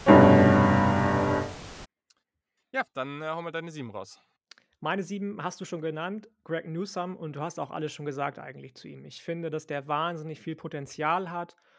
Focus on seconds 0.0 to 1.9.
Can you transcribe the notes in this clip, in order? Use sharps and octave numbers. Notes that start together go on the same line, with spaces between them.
F1 G2 B2 C#4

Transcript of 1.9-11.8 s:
Ja, dann äh, hauen wir deine sieben raus. Meine sieben hast du schon genannt, Greg Newsom, und du hast auch alles schon gesagt eigentlich zu ihm. Ich finde, dass der wahnsinnig viel Potenzial hat